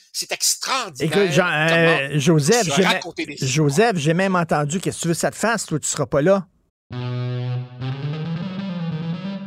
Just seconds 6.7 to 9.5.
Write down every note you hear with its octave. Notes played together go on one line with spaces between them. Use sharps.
B2
C3
C#3
D3
D#3
E3
F3
G3
F#3
G3
F3
E3
D#3
E3
F#3
G3